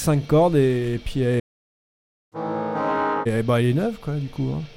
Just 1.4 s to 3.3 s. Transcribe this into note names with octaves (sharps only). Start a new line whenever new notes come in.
A2 D#3 E3
D#3 G#3 C4 C#4 D#4